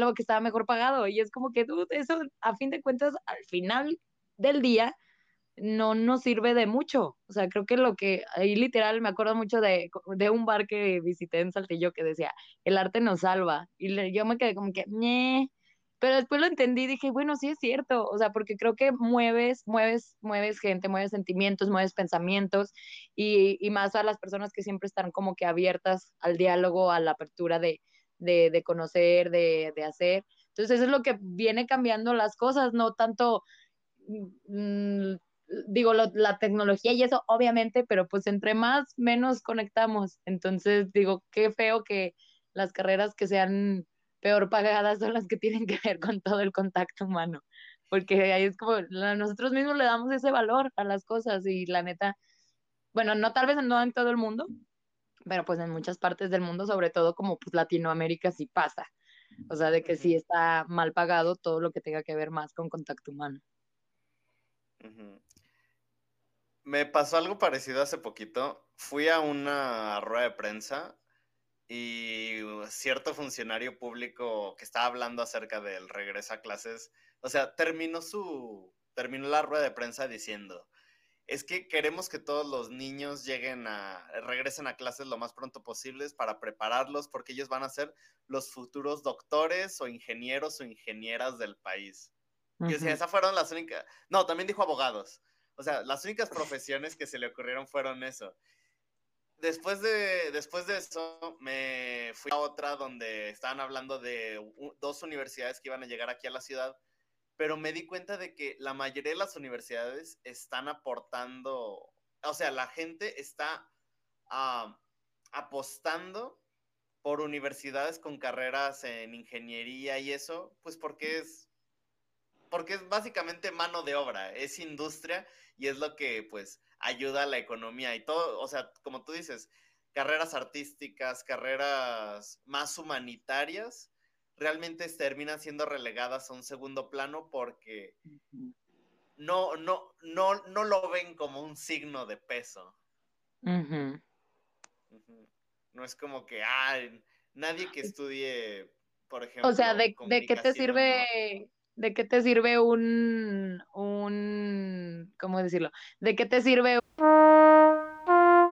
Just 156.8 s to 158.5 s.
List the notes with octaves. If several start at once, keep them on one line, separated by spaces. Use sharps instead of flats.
D#4
F4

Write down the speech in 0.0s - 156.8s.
lo que está mejor pagado. Y es como que, tú eso a fin de cuentas, al final del día, no nos sirve de mucho. O sea, creo que lo que ahí literal me acuerdo mucho de, de un bar que visité en Saltillo que decía, el arte nos salva. Y yo me quedé como que, pero después lo entendí y dije, bueno, sí es cierto, o sea, porque creo que mueves, mueves, mueves gente, mueves sentimientos, mueves pensamientos y, y más a las personas que siempre están como que abiertas al diálogo, a la apertura de, de, de conocer, de, de hacer. Entonces eso es lo que viene cambiando las cosas, no tanto mm, digo, lo, la tecnología y eso, obviamente, pero pues entre más, menos conectamos. Entonces, digo, qué feo que las carreras que sean peor pagadas son las que tienen que ver con todo el contacto humano, porque ahí es como, nosotros mismos le damos ese valor a las cosas y la neta, bueno, no tal vez no en todo el mundo, pero pues en muchas partes del mundo, sobre todo como pues Latinoamérica sí pasa. O sea, de que sí está mal pagado todo lo que tenga que ver más con contacto humano. Me pasó algo parecido hace poquito. Fui a una rueda de prensa y cierto funcionario público que estaba hablando acerca del regreso a clases, o sea, terminó su terminó la rueda de prensa diciendo, es que queremos que todos los niños lleguen a regresen a clases lo más pronto posible para prepararlos porque ellos van a ser los futuros doctores o ingenieros o ingenieras del país. Y o sea, esas fueron las únicas. No, también dijo abogados. O sea, las únicas profesiones que se le ocurrieron fueron eso. Después de, después de eso, me fui a otra donde estaban hablando de dos universidades que iban a llegar aquí a la ciudad, pero me di cuenta de que la mayoría de las universidades están aportando, o sea, la gente está apostando por universidades con carreras en ingeniería y eso, pues porque es porque es básicamente mano de obra, es industria y es lo que pues ayuda a la economía y todo, o sea, como tú dices, carreras artísticas, carreras más humanitarias, realmente terminan siendo relegadas a un segundo plano porque no, no, no, no lo ven como un signo de peso. No es como que, ah, nadie que estudie, por ejemplo. O sea, ¿de, ¿de qué te sirve? ¿De qué te sirve un, un, ¿cómo decirlo? ¿De qué te sirve